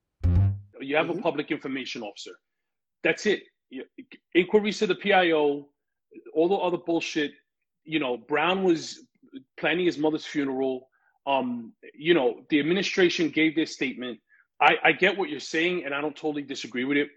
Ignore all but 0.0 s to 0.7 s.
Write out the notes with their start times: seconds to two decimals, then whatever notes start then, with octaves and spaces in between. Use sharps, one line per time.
0.24 F2
0.35 G2